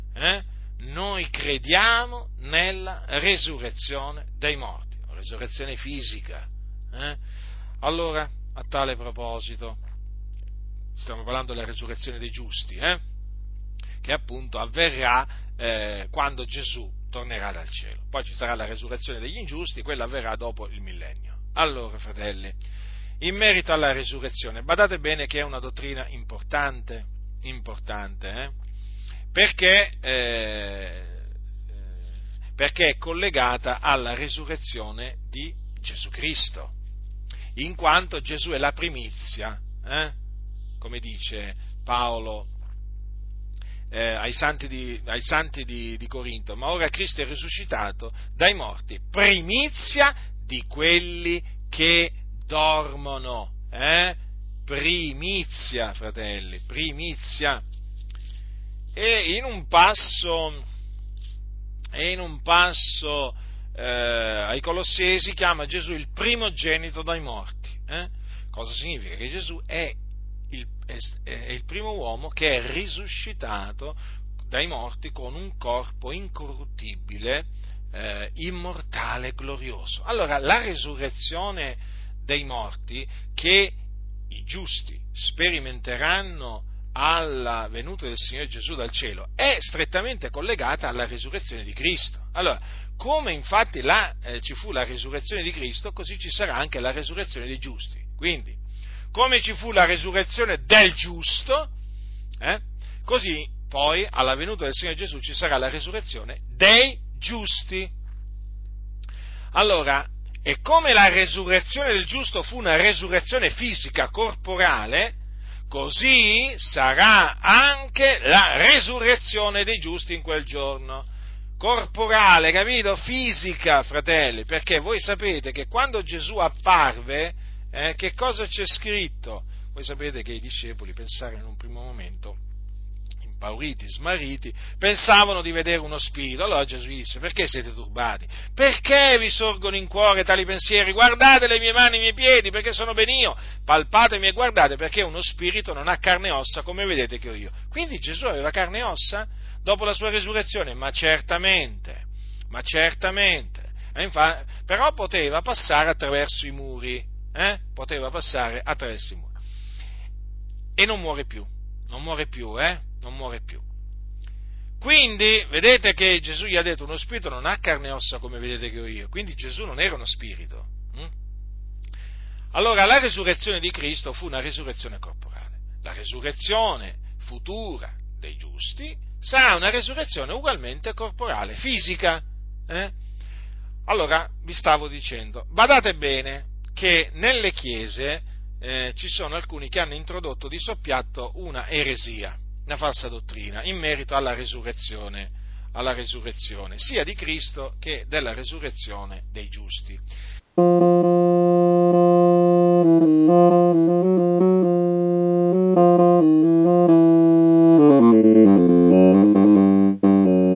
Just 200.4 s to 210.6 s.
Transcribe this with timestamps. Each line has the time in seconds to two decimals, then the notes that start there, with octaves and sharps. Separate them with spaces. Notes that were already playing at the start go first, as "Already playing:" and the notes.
200.57 F3
200.80 F3
201.03 F3
201.93 F3
202.83 E3
203.00 E3
203.05 D#3
203.28 F3
203.50 F3
203.73 E3
203.88 F3
204.03 F#3
204.18 F3
204.40 F#3
204.63 F3
205.53 F#3
205.76 F3
205.98 F3
206.20 D#3
206.43 E3
206.65 F3
206.88 E3
207.78 D3
207.90 C#3
208.00 A#2
208.12 A2
208.23 A2
208.34 A2
208.45 G2
208.57 F2
208.68 F2
208.91 F#2
209.13 G2
209.24 G#2
209.34 G2
209.45 G#2
209.56 G2
210.03 G2
210.25 F#2